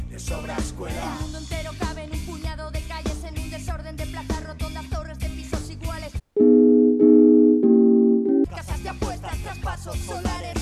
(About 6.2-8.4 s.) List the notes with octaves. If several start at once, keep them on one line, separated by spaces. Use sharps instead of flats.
B3 D#4 G#4
B3 D#4 G#4
A#3 C#4 E4 G4
C#4 E4 G4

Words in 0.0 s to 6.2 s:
les sobra escuela. El mundo entero cabe en un puñado de calles, en un desorden de plazas rotondas, torres de pisos iguales,